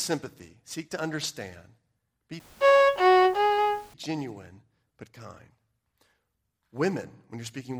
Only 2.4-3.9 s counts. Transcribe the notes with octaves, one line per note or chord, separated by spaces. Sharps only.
C#5
F#4
G#4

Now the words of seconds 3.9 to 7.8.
genuine, but kind. Women, when you're speaking